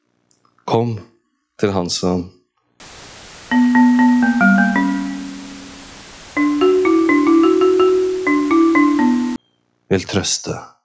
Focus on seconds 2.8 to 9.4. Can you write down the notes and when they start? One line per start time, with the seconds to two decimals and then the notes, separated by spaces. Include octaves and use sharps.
3.51 B3
3.75 B3
3.99 B3
4.23 A#3
4.41 G3
4.58 A#3
4.76 C#4
6.37 D4
6.61 F#4
6.85 E4
7.09 D4
7.27 E4
7.43 F#4
7.61 F#4
7.80 F#4
8.27 D4
8.51 E4
8.75 D4
8.99 B3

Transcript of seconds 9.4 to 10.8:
vil trøste